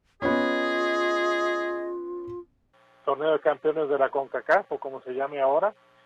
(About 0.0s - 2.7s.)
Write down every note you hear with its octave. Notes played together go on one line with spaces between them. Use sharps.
B3 C#4 F4 G#4 D#5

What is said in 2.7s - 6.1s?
torneo de campeones de la CONCACAF, o como se llame ahora,